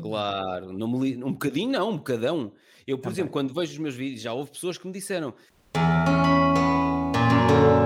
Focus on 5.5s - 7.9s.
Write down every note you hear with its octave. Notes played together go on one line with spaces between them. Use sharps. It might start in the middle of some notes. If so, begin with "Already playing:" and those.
E2
C#4
B5
B3
A#2
F#2
D3